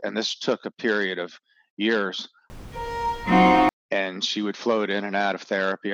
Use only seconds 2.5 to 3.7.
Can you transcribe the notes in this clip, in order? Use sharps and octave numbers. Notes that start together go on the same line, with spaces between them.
A#4
F#3 C4 D#4 F4 F#4